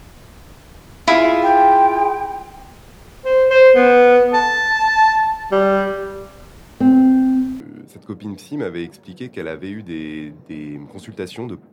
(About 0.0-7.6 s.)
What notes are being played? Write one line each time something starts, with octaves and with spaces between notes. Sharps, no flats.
E4 F4 G#4
G5
C5
C5
B3
A5
G3
C4